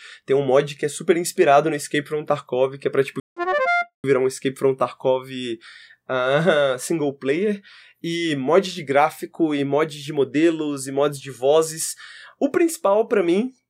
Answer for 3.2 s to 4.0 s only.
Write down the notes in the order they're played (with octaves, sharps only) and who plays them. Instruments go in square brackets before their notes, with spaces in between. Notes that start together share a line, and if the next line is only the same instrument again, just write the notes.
[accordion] F4
F#4
D5
C5
F5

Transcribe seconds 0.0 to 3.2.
Tem um mod que é super inspirado no Escape from Tarkov, que é para tipo